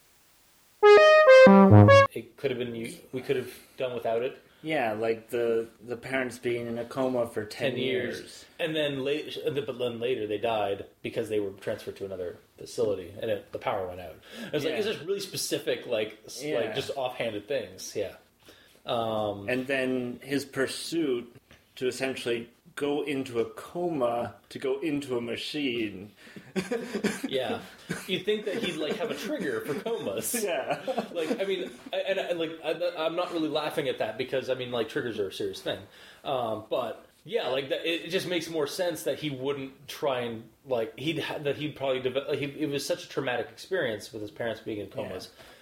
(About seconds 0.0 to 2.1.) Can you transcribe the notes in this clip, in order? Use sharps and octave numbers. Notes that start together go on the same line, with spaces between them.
G#4
D#5
C5
G3
G#2
C#5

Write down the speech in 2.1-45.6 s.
It could have been we could have done without it. Yeah, like the the parents being in a coma for ten, 10 years. And then late, but then later they died because they were transferred to another facility and it, the power went out. I was like, Yeah. is this really specific, like, Yeah. like just offhanded things? Yeah. Um, And then his pursuit to essentially go into a coma to go into a machine. Yeah, you'd think that he'd like have a trigger for comas. Yeah. like I mean, and, and like I, I'm not really laughing at that because I mean, like triggers are a serious thing. Um, but yeah, like that, it, it just makes more sense that he wouldn't try and like he'd ha- that he'd probably develop. He, it was such a traumatic experience with his parents being in comas.